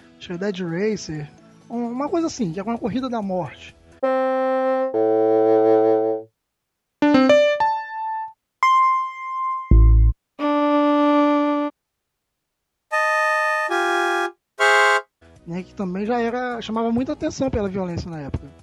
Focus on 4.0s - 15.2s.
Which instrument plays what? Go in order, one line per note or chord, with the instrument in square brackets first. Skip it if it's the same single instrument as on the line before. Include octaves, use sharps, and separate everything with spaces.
[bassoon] C4
A2
[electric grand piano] D4
C4
D5
A5
[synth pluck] C6
A1
[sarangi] D4
[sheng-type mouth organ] D#5 A5
F4 G4 G#5
G#4 C5 E5 C6 C#6 F6